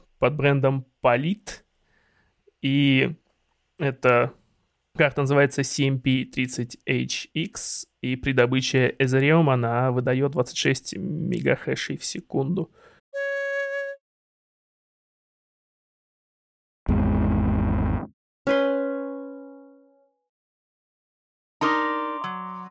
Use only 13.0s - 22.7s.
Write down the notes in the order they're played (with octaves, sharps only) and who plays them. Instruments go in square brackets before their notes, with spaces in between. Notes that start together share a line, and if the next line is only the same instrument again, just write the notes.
[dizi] C#5
[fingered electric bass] G#1 E2 G#3
[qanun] C#4 B4 C6
[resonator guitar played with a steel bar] D4 D#4 A#4 [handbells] A#5 C6 D6
[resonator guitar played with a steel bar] F#3